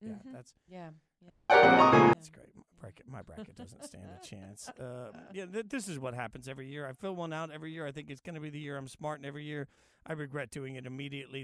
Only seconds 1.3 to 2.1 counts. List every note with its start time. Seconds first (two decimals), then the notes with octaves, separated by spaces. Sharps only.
1.50 G4 A#4 C#5 D5 F#5 G5
1.63 A#1 C4 F#5
1.77 D#5 A#5 C#6 D#6
1.92 C#2 A#2 A3 G#5